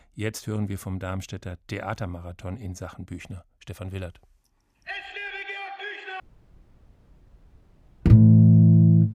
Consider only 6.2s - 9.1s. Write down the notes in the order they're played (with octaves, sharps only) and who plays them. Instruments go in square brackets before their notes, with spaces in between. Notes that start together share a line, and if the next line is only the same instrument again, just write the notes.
[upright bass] A2 E3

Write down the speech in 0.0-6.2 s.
Jetzt hören wir vom Darmstädter Theatermarathon in Sachen Büchner. Stefan Willert.